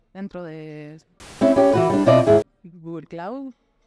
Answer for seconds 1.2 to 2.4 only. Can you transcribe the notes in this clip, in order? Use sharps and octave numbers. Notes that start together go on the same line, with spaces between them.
C4 C#4 E4
C#4 G4
E3 F#4 B4
G3 D4
B2 C4 E4 F4 D5 D#5
D#2 G#2 E4 G#4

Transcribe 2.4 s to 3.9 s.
Google Cloud